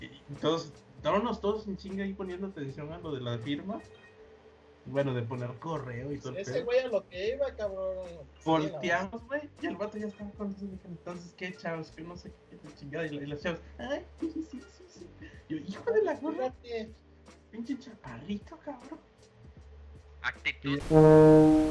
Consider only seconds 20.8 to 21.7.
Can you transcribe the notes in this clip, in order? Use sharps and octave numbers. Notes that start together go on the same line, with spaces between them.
D#3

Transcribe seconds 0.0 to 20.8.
todos, estábamos todos en chinga ahí poniendo atención a lo de la firma. Bueno, de poner correo y todo Ese güey a lo que iba, cabrón. Volteamos, güey, y el vato ya estaba con eso. Dije, entonces, ¿qué, chavos? Que no sé qué, chingada. Y, las chavos, ay, sí, sí, sí, sí. Yo, hijo de la gorra, pinche chaparrito, cabrón. Actitud Sí.